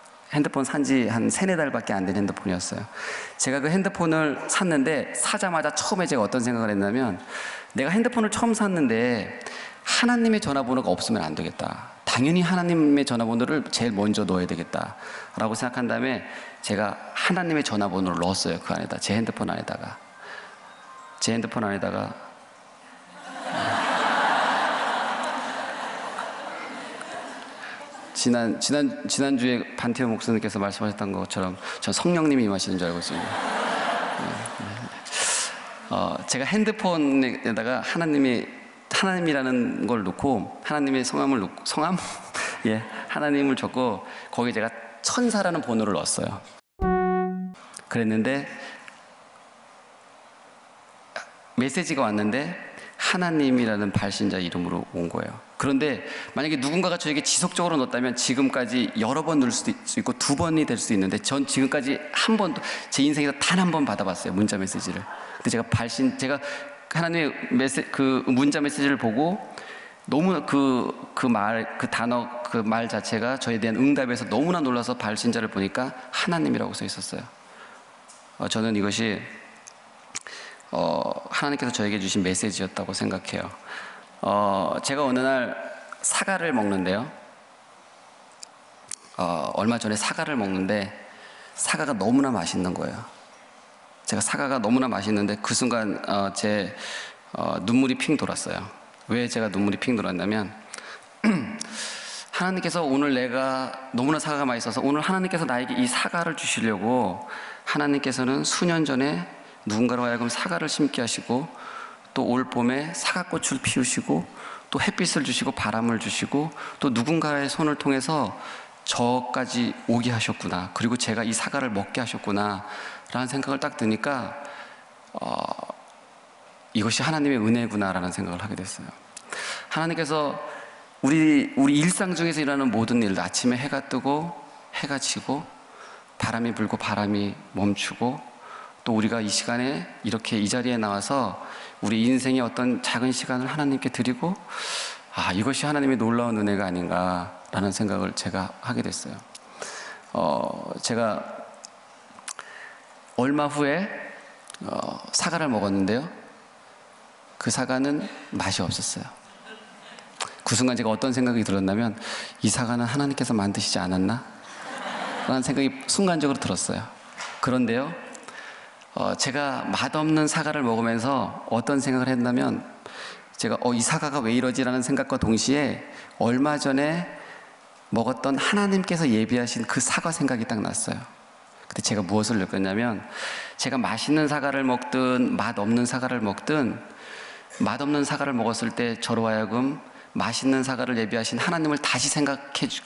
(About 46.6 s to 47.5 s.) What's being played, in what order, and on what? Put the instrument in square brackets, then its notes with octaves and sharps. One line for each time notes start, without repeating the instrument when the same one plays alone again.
[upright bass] F#3 [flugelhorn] F#4